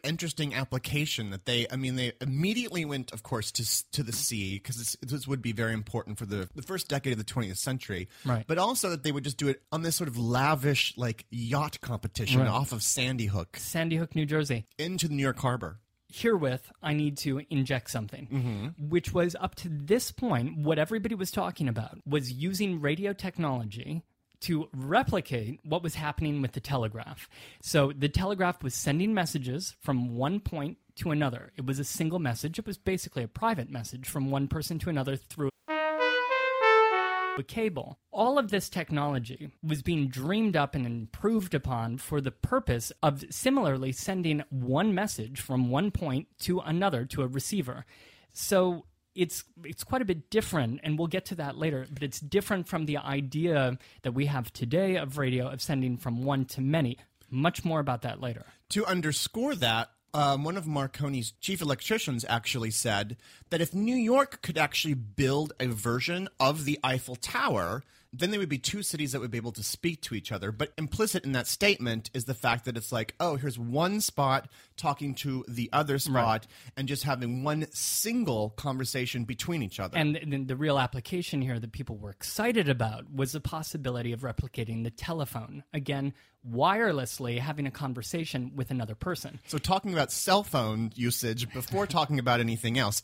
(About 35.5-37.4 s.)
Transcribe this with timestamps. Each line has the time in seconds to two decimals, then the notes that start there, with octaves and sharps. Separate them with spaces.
35.68 D#4
35.99 B4
36.30 C5
36.61 A4
36.92 F#4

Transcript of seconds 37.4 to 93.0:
a cable. All of this technology was being dreamed up and improved upon for the purpose of similarly sending one message from one point to another to a receiver. So it's it's quite a bit different and we'll get to that later but it's different from the idea that we have today of radio of sending from one to many much more about that later To underscore that, um, one of Marconi's chief electricians actually said that if New York could actually build a version of the Eiffel Tower, then there would be two cities that would be able to speak to each other. But implicit in that statement is the fact that it's like, oh, here's one spot talking to the other spot Right. and just having one single conversation between each other. And the, the real application here that people were excited about was the possibility of replicating the telephone. Again, wirelessly having a conversation with another person. so talking about cell phone usage before talking about anything else